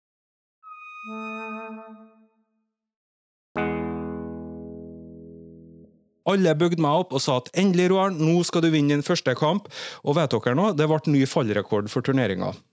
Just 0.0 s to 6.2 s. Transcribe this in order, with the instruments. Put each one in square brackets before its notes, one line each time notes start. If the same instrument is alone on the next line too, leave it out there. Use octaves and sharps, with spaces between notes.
[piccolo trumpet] D#6
[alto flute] A3
[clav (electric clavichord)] E2 G#3 F#5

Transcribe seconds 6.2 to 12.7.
Alle bygde meg opp og sa at endelig, Roar, nå skal du vinne din første kamp. Og vet dere nå, det ble ny fallrekord for turneringa.